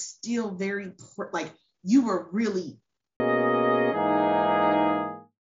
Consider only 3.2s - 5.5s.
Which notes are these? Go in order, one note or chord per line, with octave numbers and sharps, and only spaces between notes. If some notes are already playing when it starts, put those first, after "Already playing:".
Already playing: B2 A#3 C#4 G#4 D#5
G#2 E3 A#3 D#4 G#4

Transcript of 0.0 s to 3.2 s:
still very like you were really